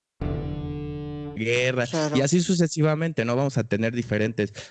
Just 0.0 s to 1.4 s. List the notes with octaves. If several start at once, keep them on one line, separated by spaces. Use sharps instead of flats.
F1 E2 D3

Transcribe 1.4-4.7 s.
guerra. Y así sucesivamente, ¿no? Vamos a tener diferentes,